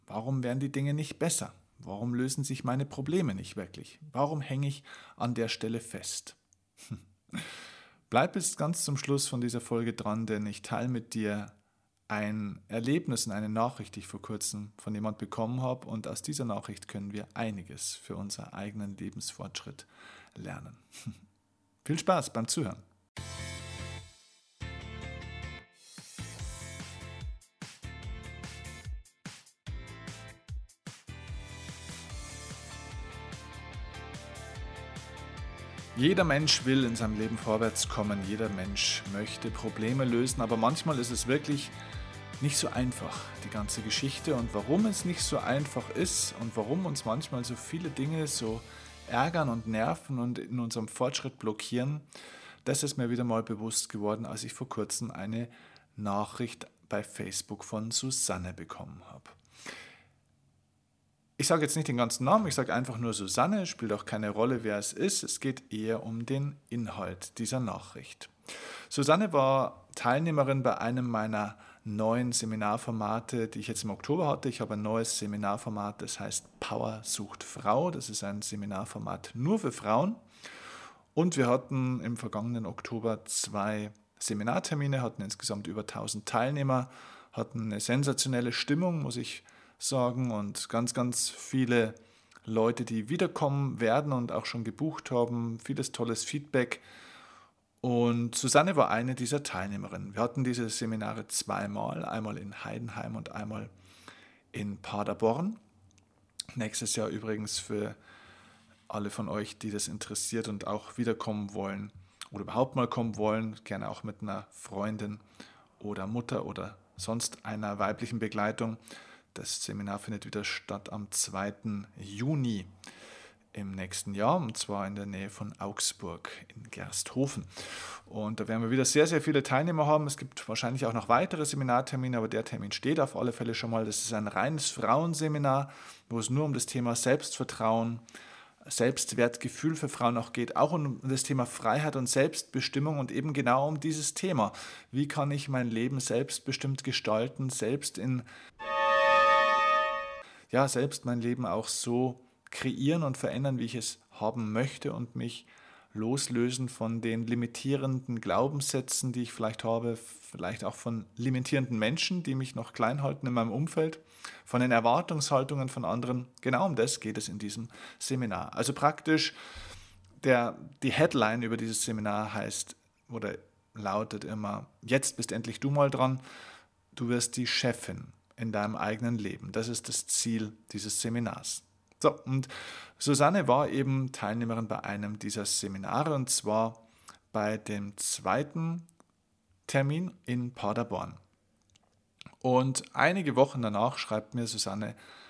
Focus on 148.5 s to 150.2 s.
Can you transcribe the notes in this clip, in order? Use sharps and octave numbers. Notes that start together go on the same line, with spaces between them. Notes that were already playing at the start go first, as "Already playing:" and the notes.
C#5 D#5 A5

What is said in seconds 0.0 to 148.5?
Warum werden die Dinge nicht besser? Warum lösen sich meine Probleme nicht wirklich? Warum hänge ich an der Stelle fest? Bleib bis ganz zum Schluss von dieser Folge dran, denn ich teile mit dir ein Erlebnis und eine Nachricht, die ich vor kurzem von jemand bekommen habe. Und aus dieser Nachricht können wir einiges für unseren eigenen Lebensfortschritt lernen. Viel Spaß beim Zuhören. Jeder Mensch will in seinem Leben vorwärts kommen, jeder Mensch möchte Probleme lösen, aber manchmal ist es wirklich nicht so einfach, die ganze Geschichte und warum es nicht so einfach ist und warum uns manchmal so viele Dinge so ärgern und nerven und in unserem Fortschritt blockieren, das ist mir wieder mal bewusst geworden, als ich vor kurzem eine Nachricht bei Facebook von Susanne bekommen habe. Ich sage jetzt nicht den ganzen Namen, ich sage einfach nur Susanne, spielt auch keine Rolle, wer es ist. Es geht eher um den Inhalt dieser Nachricht. Susanne war Teilnehmerin bei einem meiner neuen Seminarformate, die ich jetzt im Oktober hatte. Ich habe ein neues Seminarformat, das heißt Power sucht Frau. Das ist ein Seminarformat nur für Frauen. Und wir hatten im vergangenen Oktober zwei Seminartermine, hatten insgesamt über 1000 Teilnehmer, hatten eine sensationelle Stimmung, muss ich sagen und ganz, ganz viele Leute, die wiederkommen werden und auch schon gebucht haben. Vieles tolles Feedback. Und Susanne war eine dieser Teilnehmerinnen. Wir hatten diese Seminare zweimal, einmal in Heidenheim und einmal in Paderborn. Nächstes Jahr übrigens für alle von euch, die das interessiert und auch wiederkommen wollen oder überhaupt mal kommen wollen, gerne auch mit einer Freundin oder Mutter oder sonst einer weiblichen Begleitung. Das Seminar findet wieder statt am 2. Juni im nächsten Jahr, und zwar in der Nähe von Augsburg in Gersthofen. Und da werden wir wieder sehr, sehr viele Teilnehmer haben. Es gibt wahrscheinlich auch noch weitere Seminartermine, aber der Termin steht auf alle Fälle schon mal. Das ist ein reines Frauenseminar, wo es nur um das Thema Selbstvertrauen, Selbstwertgefühl für Frauen auch geht, auch um das Thema Freiheit und Selbstbestimmung und eben genau um dieses Thema. Wie kann ich mein Leben selbstbestimmt gestalten, selbst in